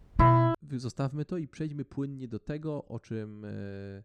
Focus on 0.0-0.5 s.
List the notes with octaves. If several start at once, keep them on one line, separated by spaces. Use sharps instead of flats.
B2 E4